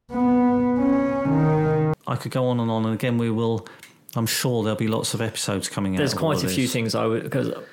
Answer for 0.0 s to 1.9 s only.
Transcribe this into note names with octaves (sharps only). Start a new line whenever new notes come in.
B3
C#4
D#3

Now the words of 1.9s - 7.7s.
I could go on and on, and again, we will. I'm sure there'll be lots of episodes coming out. There's of all quite a few things I would because.